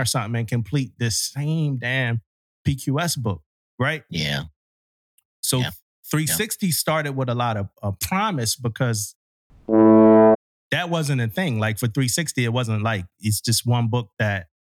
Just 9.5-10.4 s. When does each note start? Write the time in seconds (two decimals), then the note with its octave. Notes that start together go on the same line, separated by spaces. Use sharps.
9.70 A2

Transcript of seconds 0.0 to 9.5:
something and complete this same damn PQS book, right? Yeah. So Yeah. 360 started with a lot of uh, promise because